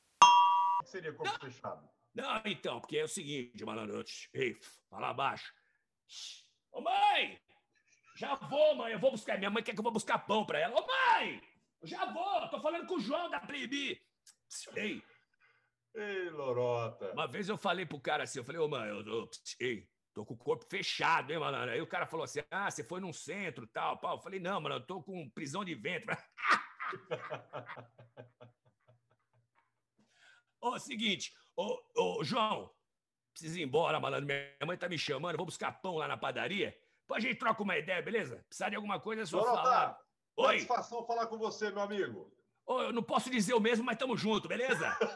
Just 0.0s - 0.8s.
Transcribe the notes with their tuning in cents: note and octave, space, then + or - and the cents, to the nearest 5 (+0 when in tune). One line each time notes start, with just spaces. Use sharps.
B5 -35 D6 -35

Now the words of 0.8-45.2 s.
O que, seria corpo não, fechado? Não, então, porque é o seguinte, malandro. Ei, fala abaixo. Ô, mãe! Já vou, mãe. Eu vou buscar. Minha mãe quer que eu vou buscar pão pra ela. Ô, mãe! Eu já vou. Tô falando com o João da Plibi. Ei. Ei, Lorota. Uma vez eu falei pro cara assim, eu falei, ô, mãe, eu, eu, ei, tô com o corpo fechado, hein, malandro? Aí o cara falou assim, ah, você foi num centro tal, pau. Eu falei, não, mano, eu tô com prisão de ventre. Ô, seguinte, ô, ô, João, preciso ir embora, malandro. Minha mãe tá me chamando, vou buscar pão lá na padaria. Depois a gente troca uma ideia, beleza? Precisar de alguma coisa, é só falar. Oi. Satisfação falar com você, meu amigo. Ô, eu não posso dizer o mesmo, mas tamo junto, beleza?